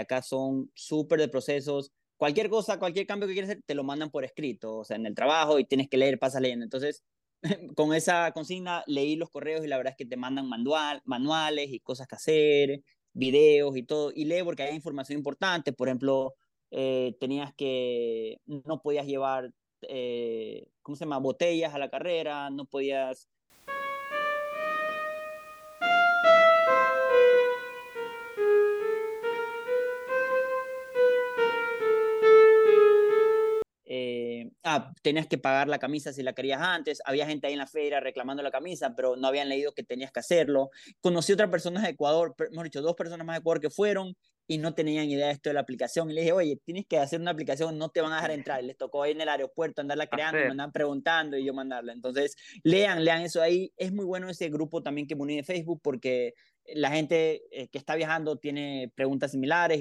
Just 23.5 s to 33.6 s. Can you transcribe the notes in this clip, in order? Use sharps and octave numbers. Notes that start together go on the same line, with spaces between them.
C#5
D5
D#5
F5
E5
C5
B4
A#4
G#4
A4
A#4
B4
C5
B4
A#4
A4
A4
G#4
A4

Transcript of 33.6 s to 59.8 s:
eh, ah, tenías que pagar la camisa si la querías antes, había gente ahí en la feria reclamando la camisa, pero no habían leído que tenías que hacerlo. Conocí otras personas de Ecuador, mejor dicho, dos personas más de Ecuador que fueron y no tenían idea de esto de la aplicación. Y le dije, oye, tienes que hacer una aplicación, no te van a dejar entrar. les tocó ahí en el aeropuerto andarla creando, me andan preguntando y yo mandarla. Entonces, lean, lean eso ahí. Es muy bueno ese grupo también que me uní de Facebook porque la gente eh, que está viajando tiene preguntas similares